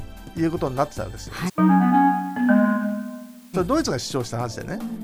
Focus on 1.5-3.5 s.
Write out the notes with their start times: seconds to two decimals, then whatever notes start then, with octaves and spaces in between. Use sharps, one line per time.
1.58 F#3 D#4
1.69 C#4
1.80 B3
1.92 C#4
2.36 B3
2.49 G#3 A#3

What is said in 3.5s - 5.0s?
それドイツが主張した話でね